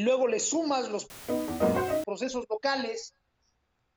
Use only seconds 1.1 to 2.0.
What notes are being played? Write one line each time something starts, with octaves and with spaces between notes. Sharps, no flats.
B3 D#4
E2
F#2 A#2 G#3 B3 A#4 D#5
F#4 C5 F#5
D#4 D#5 E5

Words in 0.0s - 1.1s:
luego le sumas los